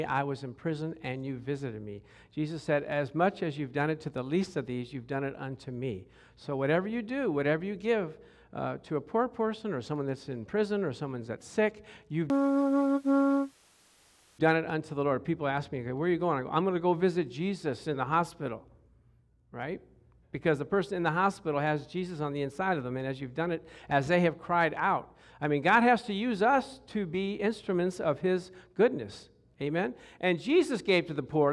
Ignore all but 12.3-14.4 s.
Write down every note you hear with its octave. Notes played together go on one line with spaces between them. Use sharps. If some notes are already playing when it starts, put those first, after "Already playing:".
Already playing: C#4
C#4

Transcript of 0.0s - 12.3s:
I was in prison and you visited me. Jesus said, As much as you've done it to the least of these, you've done it unto me. So whatever you do, whatever you give, uh, to a poor person or someone that's in prison or someone that's sick, you've